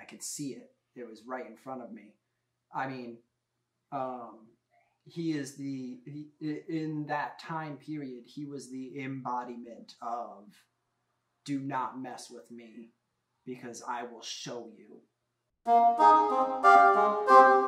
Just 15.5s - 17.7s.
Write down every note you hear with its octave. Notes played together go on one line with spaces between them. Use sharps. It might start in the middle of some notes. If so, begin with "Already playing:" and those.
A#3
D#4 G#4
C4
G4 D5 F5
G#3
C4 G4 C5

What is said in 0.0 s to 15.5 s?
I could see it, it was right in front of me. I mean, um, he is the he, in that time period he was the embodiment of do not mess with me because i will show you